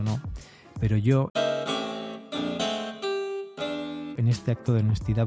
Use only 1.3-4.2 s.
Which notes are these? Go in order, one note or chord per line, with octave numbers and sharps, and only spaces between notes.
C#2 A#3 D#4 C5 E5
A1 A2 C4 C#6 D6
A#1 F2 D4
G#3 A3 C4 C5 F#5 G5
G4
E2 D4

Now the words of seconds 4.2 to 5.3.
en este acto de honestidad